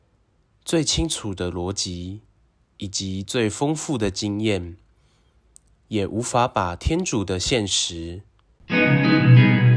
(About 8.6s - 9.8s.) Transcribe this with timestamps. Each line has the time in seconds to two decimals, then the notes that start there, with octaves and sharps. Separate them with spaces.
8.70 F3 G#3 B3 D#4
8.86 C#3
9.03 F3 G#3 B3 D#4
9.20 B2
9.36 G3 B3 D#4 G#4
9.53 B2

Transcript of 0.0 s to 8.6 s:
最清楚的逻辑以及最丰富的经验，也无法把天主的现实